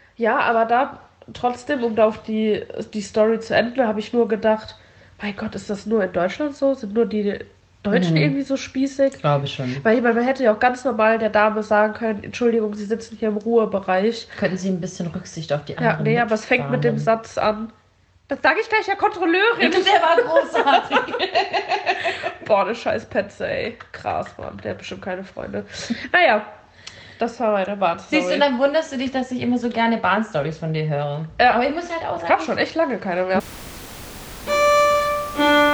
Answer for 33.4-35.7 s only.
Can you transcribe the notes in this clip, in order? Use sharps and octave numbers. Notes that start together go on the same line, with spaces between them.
D5
D4